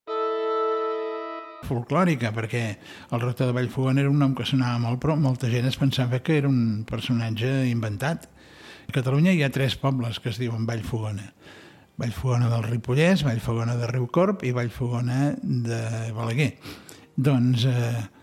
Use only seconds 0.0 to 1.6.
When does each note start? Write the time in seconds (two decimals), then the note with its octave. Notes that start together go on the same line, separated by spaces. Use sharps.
0.07 E4 A4 D#5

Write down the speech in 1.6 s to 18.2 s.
folclòrica, perquè el rector de Vallfogona era un nom que sonava molt, però molta gent es pensava que era un personatge inventat. A Catalunya hi ha tres pobles que es diuen Vallfogona. Vallfogona del Ripollès, Vallfogona de Riucorp i Vallfogona de Balaguer. Doncs eh,